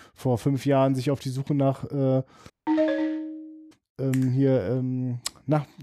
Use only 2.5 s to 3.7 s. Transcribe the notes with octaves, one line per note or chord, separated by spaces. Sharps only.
D#4
D#5
C#5
D#4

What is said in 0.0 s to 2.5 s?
vor fünf Jahren sich auf die Suche nach äh,